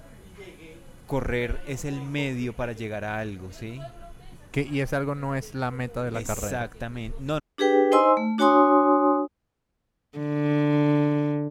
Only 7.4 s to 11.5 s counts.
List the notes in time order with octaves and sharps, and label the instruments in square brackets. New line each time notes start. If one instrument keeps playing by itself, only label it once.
[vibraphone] D4 G4 G#4 B4 G5
D#4 C5 D#5 G#5 C6 E6
A3
D4 F#4 C#5 G#5 C6 D#6
[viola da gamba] D3